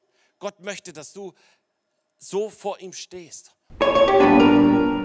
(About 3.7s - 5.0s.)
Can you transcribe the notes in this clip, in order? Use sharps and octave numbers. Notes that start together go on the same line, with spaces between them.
C#5
C#5
G4
A#2 G3 B3 D4 B4
A#4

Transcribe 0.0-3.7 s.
Gott möchte, dass du so vor ihm stehst